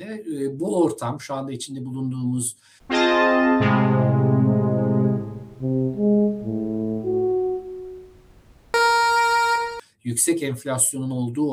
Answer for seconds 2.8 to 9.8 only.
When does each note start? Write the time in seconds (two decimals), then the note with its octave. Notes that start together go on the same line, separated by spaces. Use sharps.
2.89 C4 F4 G#4 D#5 A5
3.60 A2 C3 G#3
5.61 C3
5.96 G#3
6.43 A2
7.05 F#4
8.74 A#4